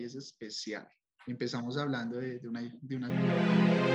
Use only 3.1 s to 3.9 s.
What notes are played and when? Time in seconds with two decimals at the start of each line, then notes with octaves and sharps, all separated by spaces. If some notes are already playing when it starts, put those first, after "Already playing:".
Already playing: C3 F3 G#3
3.25 B4
3.54 C5